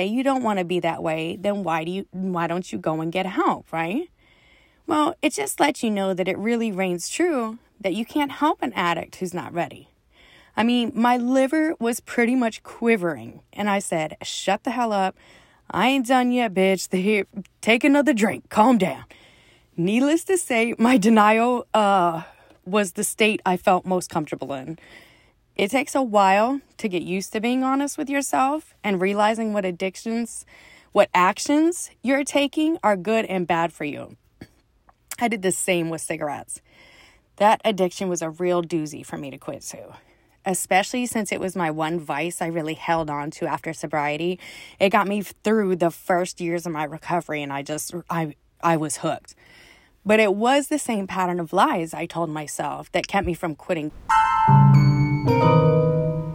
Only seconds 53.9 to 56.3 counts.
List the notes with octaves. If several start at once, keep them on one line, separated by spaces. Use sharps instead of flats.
A5 A#5 C6 E6 F#6 G6
A2 C#3 G3
C2 D3 C#7
G#2 B2 C4 A#4 D7
D#3 E3 B4 D#5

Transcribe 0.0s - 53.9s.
you don't want to be that way, then why do you why don't you go and get help, right? Well, it just lets you know that it really reigns true that you can't help an addict who's not ready. I mean, my liver was pretty much quivering, and I said, Shut the hell up. I ain't done yet, bitch. Here, take another drink. Calm down. Needless to say, my denial uh, was the state I felt most comfortable in. It takes a while to get used to being honest with yourself and realizing what addictions, what actions you're taking are good and bad for you. I did the same with cigarettes. That addiction was a real doozy for me to quit to. Especially since it was my one vice I really held on to after sobriety. It got me through the first years of my recovery and I just I I was hooked. But it was the same pattern of lies I told myself that kept me from quitting